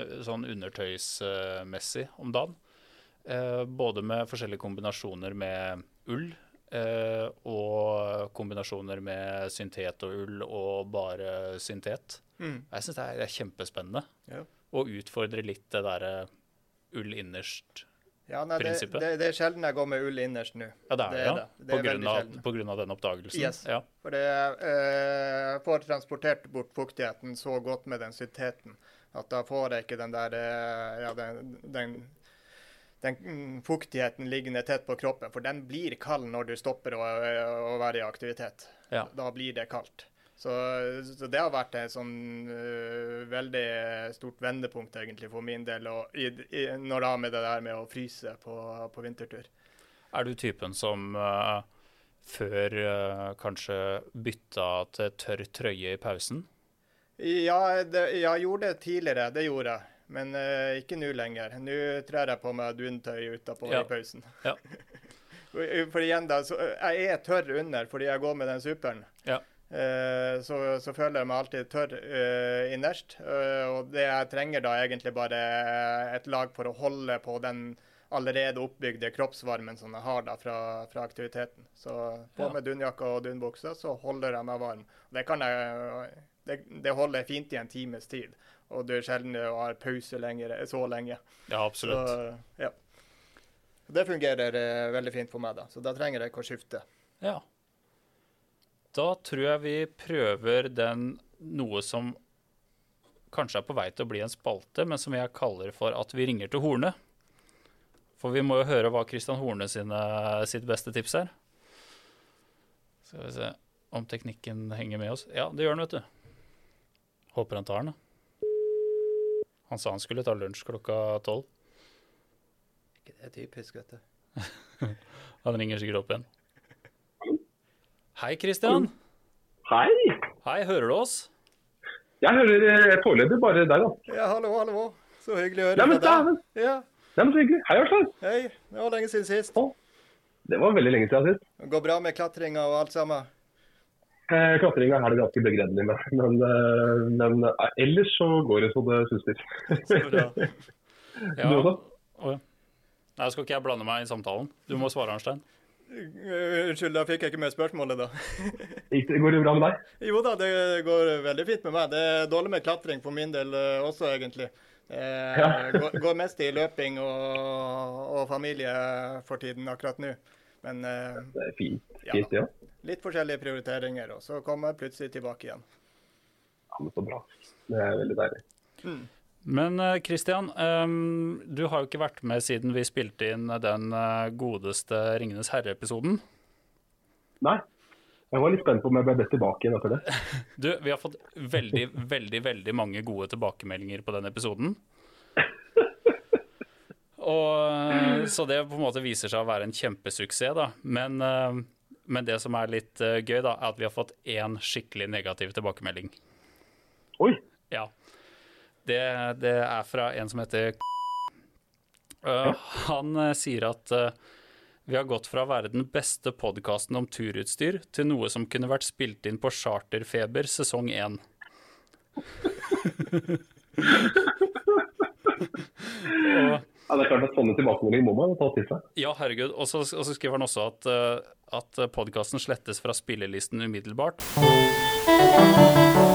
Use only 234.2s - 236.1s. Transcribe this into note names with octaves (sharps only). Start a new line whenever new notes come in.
D3
C3 A4
E4
D3 F#4
D4
E3 G3 E4
E4
D3 F#3 D4
D3 E4
D3 F#3 D4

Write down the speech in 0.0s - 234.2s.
sånn undertøysmessig om dagen. Uh, både med forskjellige kombinasjoner med ull eh, og kombinasjoner med syntet og ull og bare syntet. Mm. Jeg syns det, er- kjempespennende Ja. å utfordre litt det derre ull innerst. Ja, nei, det, det, det er sjelden jeg går med ull innerst nå. Ja, det er det, er ja. det. Det På, er grunn av, på grunn av den oppdagelsen. Yes. Ja. For det eh, får transportert bort fuktigheten så godt med den synteten at da får jeg ikke den der eh, ja, den, den, den mm, fuktigheten liggende tett på kroppen. For den blir kald når du stopper å, å være i aktivitet. Ja. Da blir det kaldt. Så, så det har vært et sånn uh, veldig stort vendepunkt egentlig for min del, og i, i, når det har med det der med å fryse på, på vintertur. Er du typen som uh, før uh, kanskje bytta til tørr trøye i pausen? Ja, det, jeg gjorde det tidligere, det gjorde jeg. Men uh, ikke nå lenger. Nå trer jeg på meg duntøy utapå Ja. i pausen. Ja. For igjen da, så, Jeg er tørr under fordi jeg går med den superen. Ja. Uh, så, så føler jeg meg alltid tørr uh, innerst. Uh, og det jeg trenger da egentlig bare et lag for å holde på den allerede oppbygde kroppsvarmen som jeg har da fra, fra aktiviteten. Så på Ja. med dunjakke og dunbukse, så holder jeg meg varm. Det kan jeg det, det holder fint i en times tid. Og det er sjelden å ha pause lenger, så lenge. Ja, absolutt. Så, ja. Det fungerer eh, veldig fint for meg, da. Så da trenger jeg ikke å skifte. Ja. Da tror jeg vi prøver den noe som kanskje er på vei til å bli en spalte, men som jeg kaller for at vi ringer til Horne. For vi må jo høre hva Christian Horne sine, sitt beste tips er. Skal vi se om teknikken henger med oss. Ja, det gjør den, vet du. Håper han tar den, da. Han sa han skulle ta lunsj klokka tolv. Ikke Det er typisk, vet du. Han ringer sikkert opp igjen. Hei, Christian. Hei! Hei, hører du oss? Jeg hører eh, foreløpig bare deg, da. Ja, hallo, hallo. Så hyggelig å høre Ja, men fra deg. dæven! Ja, Det er så hyggelig. Hei, Arslan. hei. Det var lenge siden sist. Det var veldig lenge siden sist. Det går bra med klatringa og alt sammen? Eh, Klatringa er det ganske begredelig med, men, eh, men eh, ellers så går det så det suser. Så bra. Ja. Du også? Å, ja. Nei, skal ikke jeg blande meg i samtalen. Du må svare, Arnstein. Uh, Unnskyld, da fikk jeg ikke med spørsmålet, da. Går det bra med deg? Jo da, det går veldig fint med meg. Det er dårlig med klatring for min del eh, også, egentlig. Eh, Ja. går, går mest i løping og, og familie for tiden akkurat nå. Men eh, Det er fint. Ja. Fint, ja. litt forskjellige prioriteringer, og så kommer jeg plutselig tilbake igjen. ja. Men så bra. Det er veldig deilig. Men eh, Christian, ehm, du har jo ikke vært med siden vi spilte inn den eh, godeste Ringenes herre-episoden. Nei. Jeg var litt spent på om jeg ble bedt tilbake igjen etter det. Du, vi har fått veldig, veldig, veldig mange gode tilbakemeldinger på den episoden. Og, eh, så det på en måte viser seg å være en kjempesuksess, da. Men, eh, men det som er litt eh, gøy, da, er at vi har fått én skikkelig negativ tilbakemelding. Oi! Ja. Det, det er fra en som heter Uh, Han sier at vi har gått fra å være den beste podkasten om turutstyr til noe som kunne vært spilt inn på Charterfeber sesong 1. og, Ja, det er klart at sånne tilbakemeldinger må man ta til seg. ja, herregud. Og så, og så skriver han også at, eh, at podkasten slettes fra spillelisten umiddelbart,